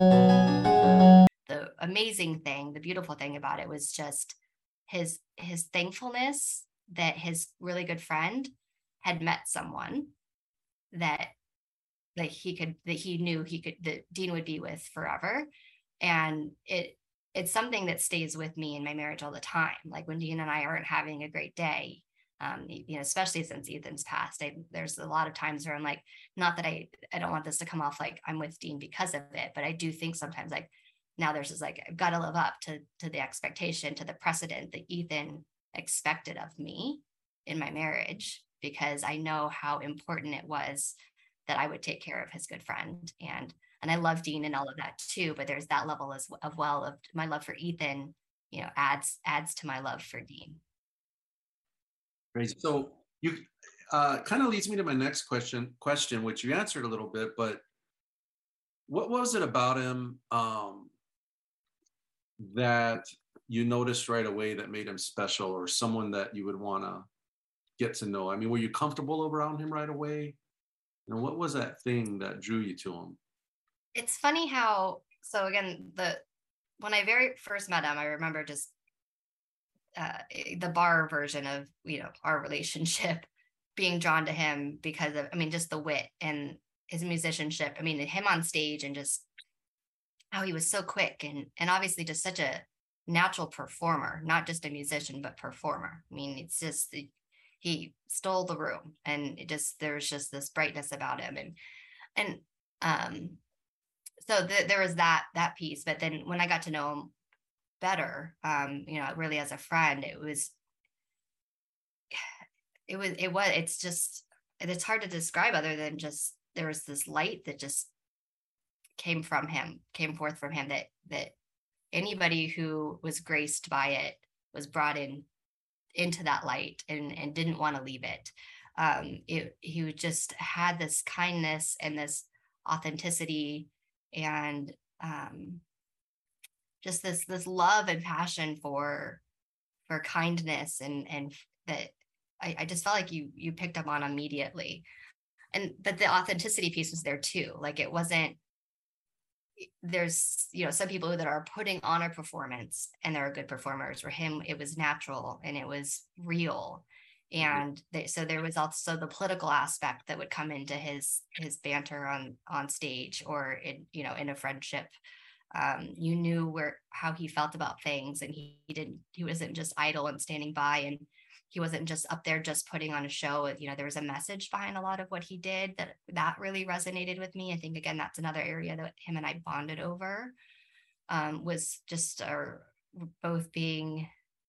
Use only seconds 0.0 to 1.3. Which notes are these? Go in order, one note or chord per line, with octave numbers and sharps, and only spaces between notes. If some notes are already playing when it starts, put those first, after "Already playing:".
Already playing: F#3
B2 A5
B3 G#5
D4
G#3 F#5
F#2
F#3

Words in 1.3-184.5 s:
the amazing thing, the beautiful thing about it was just his his thankfulness that his really good friend had met someone that that he could that he knew he could that Dean would be with forever. And it it's something that stays with me in my marriage all the time. Like when Dean and I aren't having a great day, um, you know, especially since Ethan's passed, I, there's a lot of times where I'm like, not that I, I don't want this to come off like I'm with Dean because of it, but I do think sometimes like now there's just like, I've got to live up to, to the expectation, to the precedent that Ethan expected of me in my marriage, because I know how important it was that I would take care of his good friend. And and I love Dean and all of that too. But there's that level as of well of my love for Ethan, you know, adds adds to my love for Dean. Great. So you uh, kind of leads me to my next question, question, which you answered a little bit, but what was it about him um, that you noticed right away that made him special or someone that you would want to get to know? I mean, were you comfortable around him right away? And what was that thing that drew you to him? It's funny how so again the when I very first met him, I remember just uh, the bar version of you know our relationship being drawn to him because of I mean just the wit and his musicianship. I mean him on stage and just how he was so quick and and obviously just such a natural performer, not just a musician but performer. I mean it's just he stole the room and it just there was just this brightness about him and and um so th- there was that that piece but then when i got to know him better um you know really as a friend it was it was it was it's just it's hard to describe other than just there was this light that just came from him came forth from him that that anybody who was graced by it was brought in into that light and and didn't want to leave it. Um it he just had this kindness and this authenticity and um, just this this love and passion for for kindness and and that I, I just felt like you you picked up on immediately. And but the authenticity piece was there too. Like it wasn't there's you know some people that are putting on a performance and they're good performers. For him it was natural and it was real. And they, so there was also the political aspect that would come into his his banter on on stage or in you know in a friendship. Um, you knew where how he felt about things and he, he didn't he wasn't just idle and standing by and he wasn't just up there just putting on a show. You know there was a message behind a lot of what he did that that really resonated with me. I think again that's another area that him and i bonded over um, was just our both being